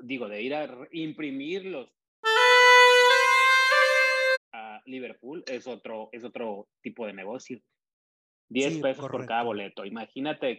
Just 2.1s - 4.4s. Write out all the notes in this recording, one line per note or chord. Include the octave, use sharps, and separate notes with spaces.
A4
B4
C5
D5
C5